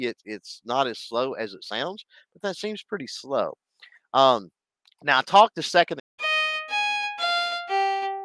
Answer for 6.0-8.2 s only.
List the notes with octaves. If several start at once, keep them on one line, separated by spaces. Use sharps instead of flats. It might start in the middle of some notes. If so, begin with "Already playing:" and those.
D#5
G#5
F5
G4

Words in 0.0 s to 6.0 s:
it, it's not as slow as it sounds, but that seems pretty slow. Um, now I talked a second